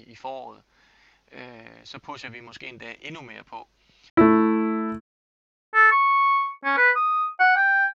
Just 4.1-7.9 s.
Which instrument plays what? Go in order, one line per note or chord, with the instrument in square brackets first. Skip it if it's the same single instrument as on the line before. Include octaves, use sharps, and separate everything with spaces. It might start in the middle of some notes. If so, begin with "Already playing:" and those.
[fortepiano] A3 E4
[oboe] A4
C#6
C#4
B4
D#6
F#5
G5